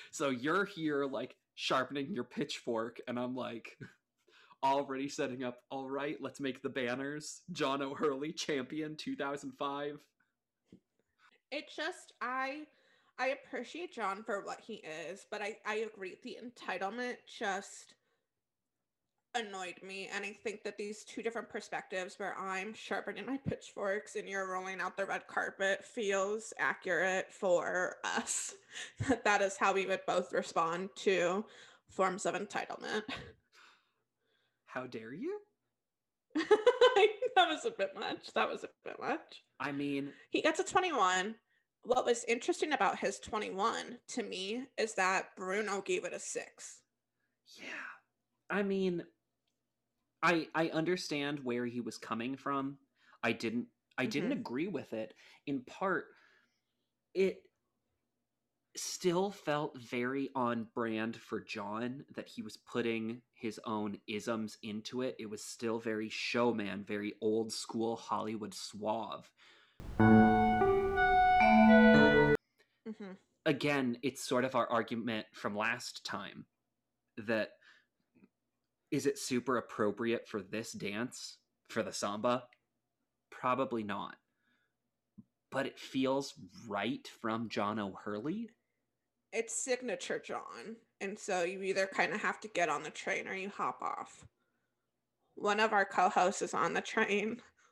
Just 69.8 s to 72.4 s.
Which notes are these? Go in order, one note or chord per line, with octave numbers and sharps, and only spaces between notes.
A2 F#5
G4
F#5
A3 E5
B4
D3 A4 A#5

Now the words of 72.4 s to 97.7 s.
Mm-hmm. Again, it's sort of our argument from last time that is it super appropriate for this dance for the samba? Probably not. But it feels right from John O'Hurley. It's signature John. And so you either kind of have to get on the train or you hop off. One of our co hosts is on the train,